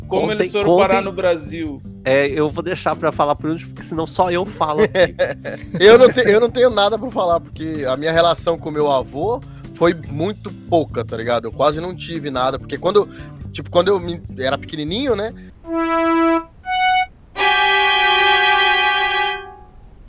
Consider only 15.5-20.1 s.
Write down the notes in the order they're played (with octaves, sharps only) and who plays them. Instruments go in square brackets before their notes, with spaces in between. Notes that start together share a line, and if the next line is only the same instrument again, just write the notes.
[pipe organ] E4
F#5
[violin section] F#4 G4 G#5 G6 B6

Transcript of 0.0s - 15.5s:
Como Contem- eles foram contem- parar no Brasil. É, eu vou deixar pra falar por último, porque senão só eu falo aqui. Eu não, te- eu não tenho nada pra falar, porque a minha relação com o meu avô foi muito pouca, tá ligado? Eu quase não tive nada, porque quando, tipo, quando eu era pequenininho, né,